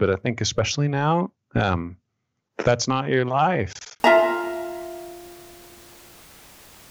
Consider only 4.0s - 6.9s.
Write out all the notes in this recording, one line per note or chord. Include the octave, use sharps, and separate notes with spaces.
F4 E5 A#5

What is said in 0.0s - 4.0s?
But I think especially now, um, that's not your life.